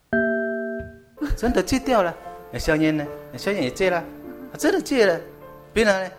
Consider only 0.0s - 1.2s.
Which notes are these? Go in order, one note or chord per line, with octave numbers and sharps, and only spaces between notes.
A#3 G4 E5 G6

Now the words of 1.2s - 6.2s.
真的戒掉了，那香烟呢？那香烟也戒了，啊，真的戒了，槟榔呢？